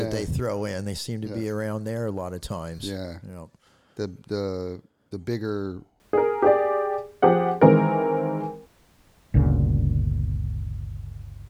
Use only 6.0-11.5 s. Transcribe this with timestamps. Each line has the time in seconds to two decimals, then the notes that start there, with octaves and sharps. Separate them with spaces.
6.13 G#4 A#4
6.42 G4 G#4 D5
7.22 F3 G4 G#4 F#5
7.61 D#3 E3 G#3 C4 A#4
9.34 G1 D2 A#2 C#3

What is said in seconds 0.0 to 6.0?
that they throw in. They seem to be around there a lot of times. Yeah. You know. the the the bigger